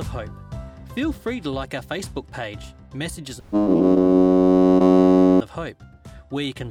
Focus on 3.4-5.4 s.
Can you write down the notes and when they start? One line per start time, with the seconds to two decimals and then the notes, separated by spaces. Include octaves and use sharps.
3.53 G#2
3.68 F#2
3.75 E2
3.81 F#2
3.96 F#2
4.81 F#2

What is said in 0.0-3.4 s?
of Hope. Feel free to like our Facebook page, Messages